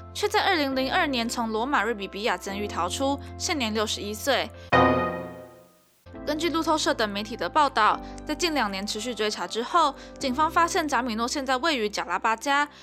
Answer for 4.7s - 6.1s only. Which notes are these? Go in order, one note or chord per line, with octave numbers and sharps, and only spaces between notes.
C2 F2 B2 F3 D#5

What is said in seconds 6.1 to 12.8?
根据路透社等媒体的报道，在近两年持续追查之后，警方发现贾米诺现在位于贾拉巴加，